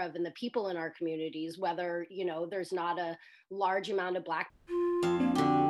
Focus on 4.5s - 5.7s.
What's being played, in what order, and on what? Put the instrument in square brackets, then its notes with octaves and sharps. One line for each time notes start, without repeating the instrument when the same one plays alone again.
[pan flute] F4
[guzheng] F2 F5
[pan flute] A#3 [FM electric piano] C4 D4
[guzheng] D3 G4 [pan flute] F#4